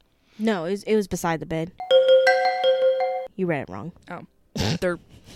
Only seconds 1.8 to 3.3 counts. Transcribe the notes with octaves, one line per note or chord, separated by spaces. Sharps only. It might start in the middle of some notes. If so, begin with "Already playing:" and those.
Already playing: F#5
C5
C5
F#5 G6 B6
F#5
C5
C5
F#5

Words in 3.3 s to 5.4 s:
You read it wrong. Oh. They're